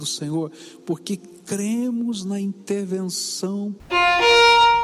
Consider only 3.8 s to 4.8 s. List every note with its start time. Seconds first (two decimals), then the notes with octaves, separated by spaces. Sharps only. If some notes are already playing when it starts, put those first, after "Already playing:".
3.91 F4
4.20 A#4